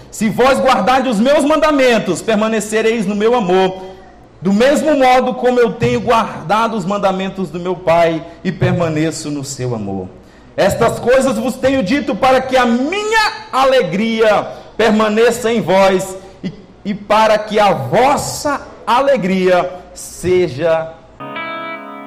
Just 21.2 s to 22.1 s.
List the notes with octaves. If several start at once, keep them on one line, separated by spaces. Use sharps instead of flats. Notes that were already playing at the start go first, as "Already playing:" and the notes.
Already playing: C#3 G#3 B3 D#4
E4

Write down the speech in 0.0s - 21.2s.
Se vós guardardes os meus mandamentos, permanecereis no meu amor. Do mesmo modo como eu tenho guardado os mandamentos do meu Pai e permaneço no seu amor. Estas coisas vos tenho dito para que a minha alegria permaneça em vós e, e para que a vossa alegria seja